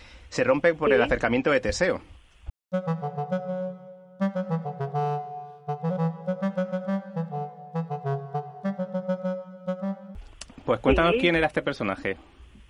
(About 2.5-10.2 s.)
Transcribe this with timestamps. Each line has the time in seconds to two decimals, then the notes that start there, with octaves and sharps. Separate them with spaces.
2.73 F#3
2.87 E3
3.02 D3
3.17 D3
3.32 F#3
3.47 F#3
4.21 G3
4.35 F#3
4.50 E3
4.65 D3
4.80 C#3
4.94 D3
5.68 D3
5.83 E3
5.90 F#3
5.98 E3
6.27 F#3
6.42 G3
6.57 F#3
6.72 F#3
6.87 G3
7.16 E3
7.31 D3
7.75 E3
7.91 D3
8.05 C#3
8.34 D3
8.64 G3
8.79 F#3
8.94 F#3
9.09 F#3
9.24 F#3
9.68 F#3
9.82 G3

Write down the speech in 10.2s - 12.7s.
Pues cuéntanos quién era este personaje.